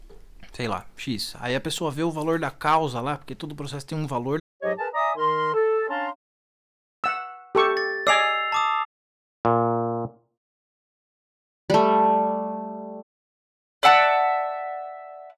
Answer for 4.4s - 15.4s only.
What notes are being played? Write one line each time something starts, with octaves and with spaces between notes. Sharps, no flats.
G#2 F#3 G4 C#5 D#5
G#4 A#4 B4 A5
D5 E5 G#5 A#5 D#6
D#3 A#4 C6
A4
C#4 D4 F5 A5 A#5 C6
F#5 E6
G4 A4 C#6
A6
D5 D#5 G#5 E6 C7 F7
A5 D6 D#6
A#2
G3 A3
D5 E5 F#5 A5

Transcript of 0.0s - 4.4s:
sei lá, X. Aí a pessoa vê o valor da causa lá, porque todo processo tem um valor